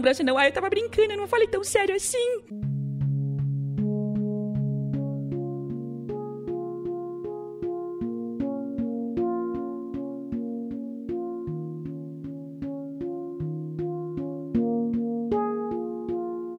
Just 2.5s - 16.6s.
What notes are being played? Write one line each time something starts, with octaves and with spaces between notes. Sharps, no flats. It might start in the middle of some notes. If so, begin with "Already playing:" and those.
Already playing: G#3
C#3
C#3
C#3
G#3
G#3
C#3
C#4
F4
A#3
G#4
F4
F4
G#4
F4
A#3
C#4
A#3
F4
C#4
C#4
A#3
C#4
F4
D#3
C#4
C#4
C#4
F4
D#3
F4
C#4
A#3
A#3
G#4
F4
F4